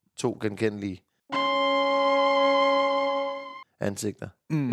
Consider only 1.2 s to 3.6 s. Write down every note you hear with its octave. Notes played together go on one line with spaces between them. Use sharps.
C#4 C6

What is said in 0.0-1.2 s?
to genkendelige